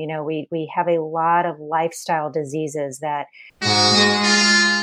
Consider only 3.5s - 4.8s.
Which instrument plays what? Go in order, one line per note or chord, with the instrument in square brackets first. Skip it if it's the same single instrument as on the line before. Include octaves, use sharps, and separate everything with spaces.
[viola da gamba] G#2 [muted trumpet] F#4
[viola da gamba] G#3
[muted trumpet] F4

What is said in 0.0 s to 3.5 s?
You know, we we have a lot of lifestyle diseases that